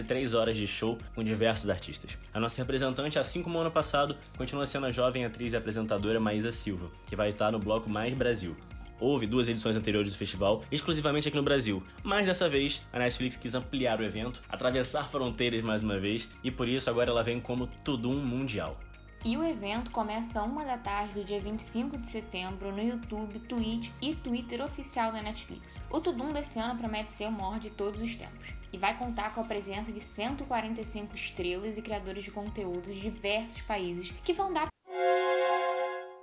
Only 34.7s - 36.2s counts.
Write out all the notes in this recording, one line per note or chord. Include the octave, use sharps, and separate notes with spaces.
F#4 C5 F5 G#5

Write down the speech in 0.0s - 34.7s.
3 horas de show com diversos artistas. A nossa representante, assim como ano passado, continua sendo a jovem atriz e apresentadora Maísa Silva, que vai estar no bloco Mais Brasil. Houve duas edições anteriores do festival, exclusivamente aqui no Brasil, mas dessa vez a Netflix quis ampliar o evento, atravessar fronteiras mais uma vez, e por isso agora ela vem como Tudum Mundial. E o evento começa uma da tarde do dia 25 de setembro no YouTube, Twitch e Twitter oficial da Netflix. O Tudum desse ano promete ser o maior de todos os tempos vai contar com a presença de 145 estrelas e criadores de conteúdos de diversos países que vão dar